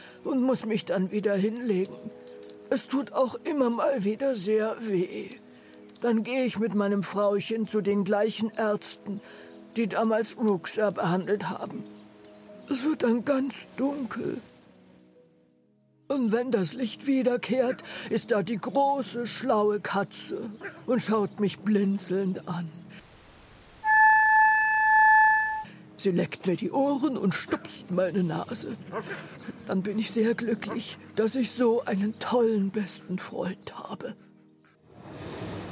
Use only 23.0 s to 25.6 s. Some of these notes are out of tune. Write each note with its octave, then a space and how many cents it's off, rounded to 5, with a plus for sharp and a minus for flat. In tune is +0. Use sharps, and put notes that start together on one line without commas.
A5 -25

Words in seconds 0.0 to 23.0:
und muss mich dann wieder hinlegen. Es tut auch immer mal wieder sehr weh. Dann gehe ich mit meinem Frauchen zu den gleichen Ärzten, die damals Ruxa behandelt haben. Es wird dann ganz dunkel. Und wenn das Licht wiederkehrt, ist da die große, schlaue Katze und schaut mich blinzelnd an.